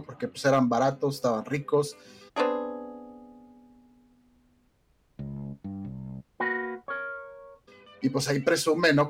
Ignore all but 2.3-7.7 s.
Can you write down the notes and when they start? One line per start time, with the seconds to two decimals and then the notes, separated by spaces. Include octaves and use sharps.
2.36 B3 C4 D4 G#4
5.19 C#2
5.64 G2
5.85 C2
6.40 A#3 F#4 B4
6.88 A#4 C#5